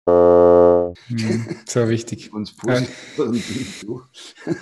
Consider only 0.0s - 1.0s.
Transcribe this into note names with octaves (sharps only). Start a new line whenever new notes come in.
F2